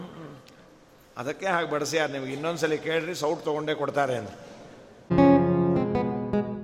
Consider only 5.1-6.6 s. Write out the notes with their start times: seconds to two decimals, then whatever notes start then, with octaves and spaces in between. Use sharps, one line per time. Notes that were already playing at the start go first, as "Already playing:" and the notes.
Already playing: F#2 C#3 F3
5.18 C#4
5.76 G#3 C4
5.80 B2
5.95 B3
6.33 G#3